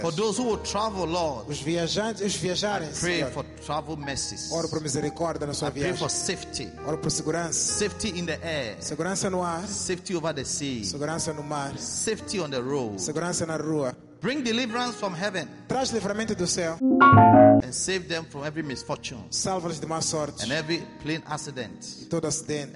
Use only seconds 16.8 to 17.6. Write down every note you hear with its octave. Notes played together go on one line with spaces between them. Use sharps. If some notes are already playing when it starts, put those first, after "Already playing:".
Already playing: C4
F4
C#6 F6
A2 F5 A5
C#4 D#5 F#5